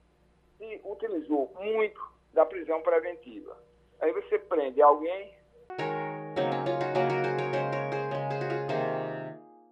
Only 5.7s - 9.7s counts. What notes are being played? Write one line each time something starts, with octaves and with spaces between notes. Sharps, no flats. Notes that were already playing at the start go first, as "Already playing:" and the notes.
Already playing: F#4
D#3 G#3 A#4 C#5
C#3 F#3 A#3 C4 D#4
C#4
C#4 F4
D#4 F#4
C#3 F#3 A#3 F#4 A#4
F#4 A#4
G#4 C5
A#4 C#5
C#3 G#3 C5 D#5
A#4 C#5
G#4 C5
C#3 G#3
G#4 C5
F#4
F4 G#4
C3 D#3 A#3 G#4 C5